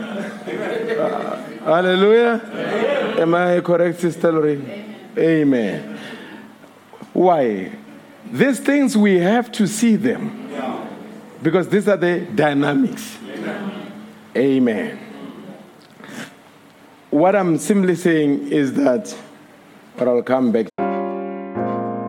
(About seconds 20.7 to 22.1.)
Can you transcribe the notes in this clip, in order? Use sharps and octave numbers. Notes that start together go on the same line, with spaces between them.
G3 C#4 F4
A#2 G#3 C4 F4